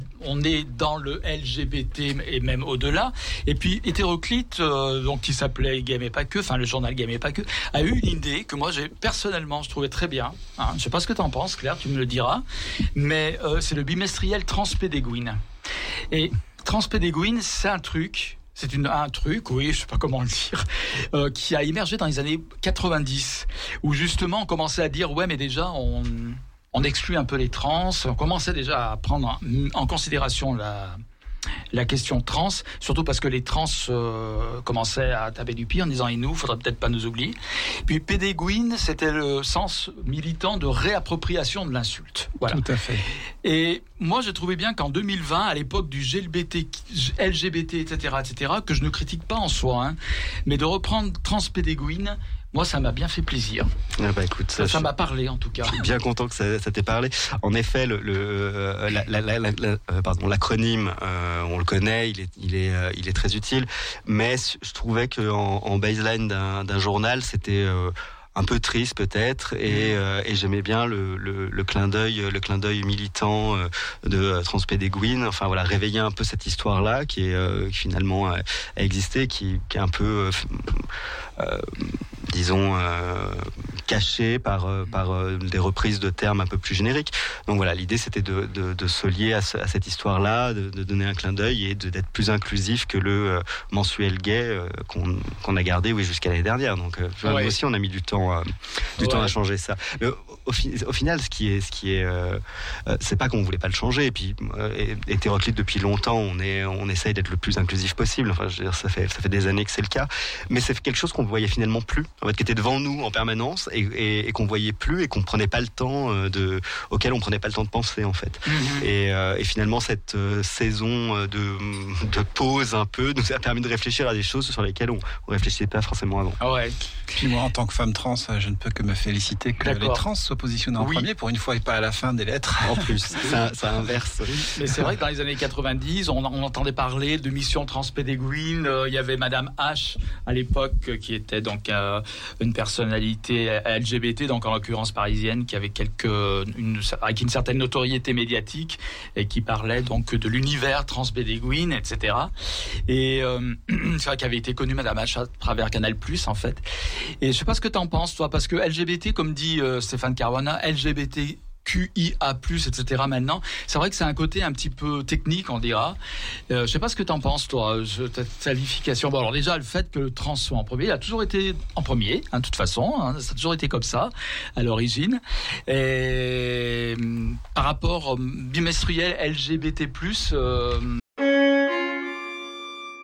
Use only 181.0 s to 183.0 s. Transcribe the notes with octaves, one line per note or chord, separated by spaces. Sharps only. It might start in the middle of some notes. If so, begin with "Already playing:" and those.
C#4
F4
D6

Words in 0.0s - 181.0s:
on, est dans le LGBT et même au-delà. Et puis hétéroclite, donc qui s'appelait Game et pas que, enfin le journal Game et pas que, a eu une idée que moi j'ai personnellement je trouvais très bien. Hein, je sais pas ce que tu en penses, Claire, tu me le diras, mais c'est le bimestriel Transpédéguine. Et Transpédéguine, c'est un truc c'est un truc, oui, je sais pas comment le dire, euh, qui a émergé dans les années 90, où justement on commençait à dire ouais, mais déjà on, on exclut un peu les trans, on commençait déjà à prendre en considération la, la question trans, surtout parce que les trans euh, commençaient à taper du pied en disant et nous, faudrait peut-être pas nous oublier. Puis pédéguine, c'était le sens militant de réappropriation de l'insulte. Voilà. Tout à fait. Et moi, j'ai trouvé bien qu'en 2020, à l'époque du LGBT, LGBT, etc., etc., que je ne critique pas en soi, hein, mais de reprendre transpédéguine, moi, ça m'a bien fait plaisir. Ah bah écoute, ça m'a parlé en tout cas. Bien content que ça, ça t'ait parlé. En effet, le, le euh, euh, pardon, l'acronyme, euh, on le connaît, il est, il est, il est très utile. Mais je trouvais que en, en baseline d'un journal, c'était un peu triste peut-être et, mm. euh, et j'aimais bien le, le, le, clin d'œil le clin d'œil militant euh, de euh, Transpédéguine enfin voilà réveiller un peu cette histoire là qui est qui finalement a existé qui, qui est un peu disons, caché par, par des reprises de termes un peu plus génériques. Donc voilà, l'idée c'était de, de, se lier à, cette histoire-là, de, donner un clin d'œil et d'être plus inclusif que le mensuel gay qu'on a gardé oui, jusqu'à l'année dernière. Donc nous aussi, on a mis du temps, du temps à changer ça. Mais au, au, final, ce qui est, ce qui est, c'est pas qu'on voulait pas le changer. Et puis, hétéroclite depuis longtemps, on est, on essaye d'être le plus inclusif possible. Enfin, je veux dire, ça fait, ça fait des années que c'est le cas. Mais c'est quelque chose qu'on voyait finalement plus, en fait, qui était devant nous en permanence et, et, et qu'on voyait plus et qu'on prenait pas le temps euh, de, auquel on prenait pas le temps de penser, en fait. Mhm. et, euh, et, finalement, cette euh, saison de, de, pause un peu nous a permis de réfléchir à des choses sur lesquelles on, ne réfléchissait pas forcément avant. Ah ouais. Puis moi, en tant que femme trans, je ne peux que me féliciter que les trans soient positionnés en premier pour une fois et pas à la fin des lettres. En plus, ça, ça inverse. Mais c'est vrai que dans les années 90, on, on entendait parler de mission transpédéguine. Euh, il y avait Madame H à l'époque qui était donc euh, une personnalité LGBT, donc en l'occurrence parisienne, qui avait quelques une, avec une certaine notoriété médiatique et qui parlait donc de l'univers transpédéguine, etc. Et euh, c'est vrai qu'elle avait été connue Madame H à travers Canal Plus en fait. Et je sais pas ce que tu en penses toi, parce que LGBT, comme dit Stéphane Caruana, LGBT QIA+, etc. maintenant. C'est vrai que c'est un côté un petit peu technique, on dira. Euh, je sais pas ce que tu en penses, toi, cette qualification. Bon, alors déjà, le fait que le trans soit en premier, il a toujours été en premier, hein, de toute façon. Hein, ça a toujours été comme ça, à l'origine. Et par rapport bimestriel LGBT+, euh,